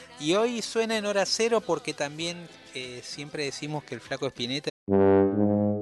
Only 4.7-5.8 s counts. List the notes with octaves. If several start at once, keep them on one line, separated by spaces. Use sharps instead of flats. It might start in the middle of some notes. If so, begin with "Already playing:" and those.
G2
G#2